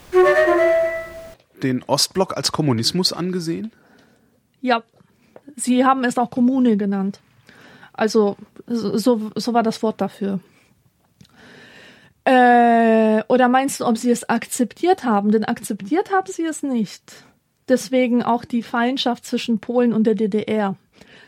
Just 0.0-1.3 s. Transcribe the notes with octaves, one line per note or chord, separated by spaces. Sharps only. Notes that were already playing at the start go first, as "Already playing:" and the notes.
F#4
D5
D#5
F4
E5